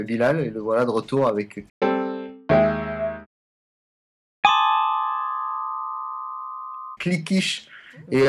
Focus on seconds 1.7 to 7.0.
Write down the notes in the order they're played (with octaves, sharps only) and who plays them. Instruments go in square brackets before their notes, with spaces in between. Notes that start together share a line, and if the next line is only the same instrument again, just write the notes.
[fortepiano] G3 C4 A4
[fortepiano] D#2 G#3 G5 [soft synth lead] E5
[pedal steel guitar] G#5 A5 [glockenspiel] C6 D6 D#6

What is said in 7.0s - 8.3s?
Clickish et